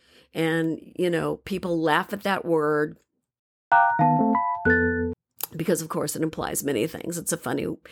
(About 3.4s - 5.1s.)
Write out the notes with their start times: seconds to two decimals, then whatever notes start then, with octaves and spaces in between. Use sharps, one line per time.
3.72 F5 G5 A#5 D6 F#6
3.99 D#3 B3 F5 A5
4.19 A3 C4
4.35 B5
4.65 F2 B3 A4 F#6 A6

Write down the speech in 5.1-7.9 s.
because of course it implies many things. It's a funny,